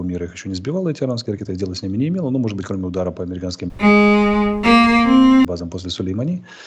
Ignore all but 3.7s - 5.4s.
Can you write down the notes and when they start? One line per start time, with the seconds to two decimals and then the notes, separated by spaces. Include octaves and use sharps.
3.80 G#3
4.64 A#3
5.05 C4